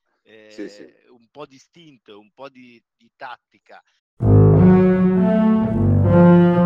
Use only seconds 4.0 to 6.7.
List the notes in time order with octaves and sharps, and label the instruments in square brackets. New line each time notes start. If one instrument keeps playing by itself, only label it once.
[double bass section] G#1
F#3
A3
G1
F3